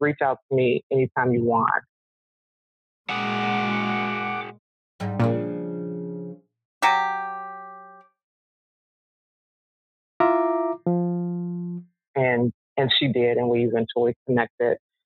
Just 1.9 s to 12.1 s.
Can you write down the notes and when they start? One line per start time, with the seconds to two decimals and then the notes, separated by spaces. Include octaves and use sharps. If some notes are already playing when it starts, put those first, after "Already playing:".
3.10 A#2 G#3 F#4 G#4 F#5 D6
5.00 G#2 G3 D#4
5.20 A#2 C#3 F3 D4
6.82 F#3 G4
10.20 E4 F4 E5 A#5 D6
10.86 F3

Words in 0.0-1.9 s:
Reach out to me anytime you want.